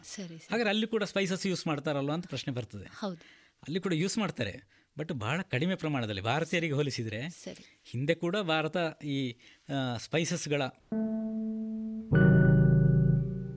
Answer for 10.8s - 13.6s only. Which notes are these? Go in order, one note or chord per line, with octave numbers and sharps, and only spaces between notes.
A3
G1 C3 D#3 F#3 G4 F#6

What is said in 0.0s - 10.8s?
ಸರಿ ಹಾಗಾದ್ರೆ ಅಲ್ಲಿ ಕೂಡ ಸ್ಪೈಸಸ್ ಯೂಸ್ ಮಾಡ್ತಾರಲ್ವ ಅಂತ ಪ್ರಶ್ನೆ ಬರ್ತದೆ. ಹೌದು. ಅಲ್ಲಿ ಕೂಡ ಯೂಸ್ ಮಾಡ್ತಾರೆ. ಬಟ್ ಬಹಳ ಕಡಿಮೆ ಪ್ರಮಾಣದಲ್ಲಿ ಭಾರತೀಯರಿಗೆ ಹೋಲಿಸಿದರೆ ಹಿಂದೆ ಕೂಡ ಭಾರತ ಈ ಸ್ಪೈಸಸ್ಗಳ